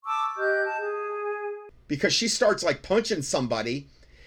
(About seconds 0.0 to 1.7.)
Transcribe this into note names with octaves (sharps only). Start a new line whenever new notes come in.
A5 C#6 D6 E6
G4 D#5 F#6 G6
A5
G#4